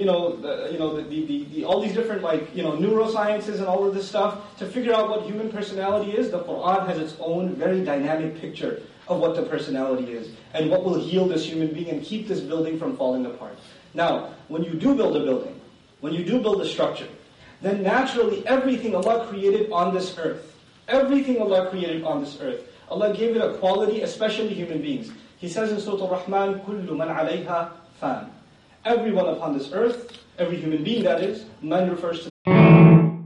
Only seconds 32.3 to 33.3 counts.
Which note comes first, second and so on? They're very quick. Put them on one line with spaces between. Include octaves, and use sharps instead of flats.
F#3 D#3 A3 E3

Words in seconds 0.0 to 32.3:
you know the, you know the, the, the, all these different like you know neurosciences and all of this stuff to figure out what human personality is, the Quran has its own very dynamic picture of what the personality is and what will heal this human being and keep this building from falling apart. Now, when you do build a building, when you do build a structure, then naturally everything Allah created on this earth, everything Allah created on this earth, Allah gave it a quality, especially human beings. He says in Surah Al-Rahman, كُلُّ مَنْ عَلَيْهَا فَانٍ Everyone upon this earth, every human being that is, man refers to